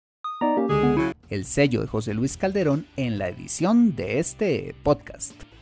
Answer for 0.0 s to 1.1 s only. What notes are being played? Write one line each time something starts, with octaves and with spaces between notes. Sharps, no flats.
D#6
B3 D#4 D5 A#5
A#3 C#4 G4
C#2 D3 G#3 G#4
B3
C#3 F#3 E4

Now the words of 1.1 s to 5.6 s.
el sello de José Luis Calderón en la edición de este podcast.